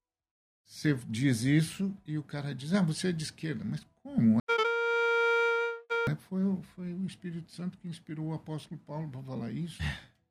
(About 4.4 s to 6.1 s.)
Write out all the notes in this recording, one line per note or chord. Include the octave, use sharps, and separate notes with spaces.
A#4
A4
A#4
A#4